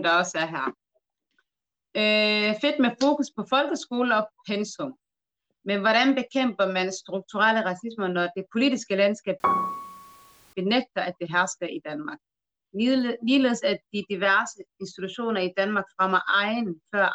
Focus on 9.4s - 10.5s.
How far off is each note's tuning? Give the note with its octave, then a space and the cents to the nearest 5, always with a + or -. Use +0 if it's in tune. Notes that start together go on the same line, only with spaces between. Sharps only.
C#6 +5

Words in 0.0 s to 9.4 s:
der også er her. Øh, fedt med fokus på folkeskole og pensum. Men hvordan bekæmper man strukturelle racisme, når det politiske landskab